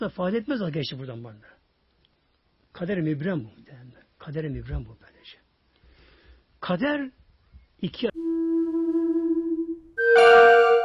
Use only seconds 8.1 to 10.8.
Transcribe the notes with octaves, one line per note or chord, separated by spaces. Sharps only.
E4
A#4 G6
F5 F#5 D6 F6 F#6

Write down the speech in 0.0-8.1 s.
da fayda etmez o geçti buradan bana. Kader mübrem bu. Kader mübrem bu böylece. Kader iki